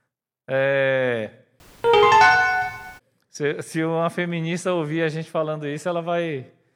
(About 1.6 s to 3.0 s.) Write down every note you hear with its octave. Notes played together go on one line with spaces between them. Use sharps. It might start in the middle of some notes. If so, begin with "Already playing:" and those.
A#4
G#4
C6
A5
F#5